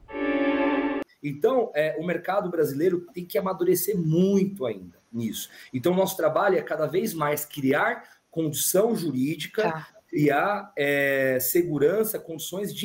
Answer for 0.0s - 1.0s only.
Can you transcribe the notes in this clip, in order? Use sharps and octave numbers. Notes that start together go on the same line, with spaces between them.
C#4 D4 F4 G4 A4 C#5